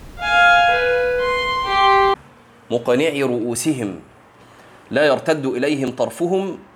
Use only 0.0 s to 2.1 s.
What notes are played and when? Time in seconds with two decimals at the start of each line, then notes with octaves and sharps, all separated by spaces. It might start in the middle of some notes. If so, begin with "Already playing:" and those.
0.19 F5 G#5
0.70 B4
1.20 C6
1.63 G4 C6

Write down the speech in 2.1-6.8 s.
مقنعي رؤوسهم لا يرتد إليهم طرفهم